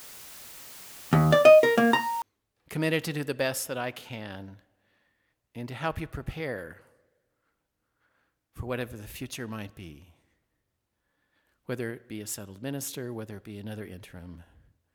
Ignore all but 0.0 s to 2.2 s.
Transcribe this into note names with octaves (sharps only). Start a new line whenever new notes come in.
D#2
D5
D#5
A#4
A#3
A#5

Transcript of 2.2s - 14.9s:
committed to do the best that I can, and to help you prepare for whatever the future might be, whether it be a settled minister, whether it be another interim,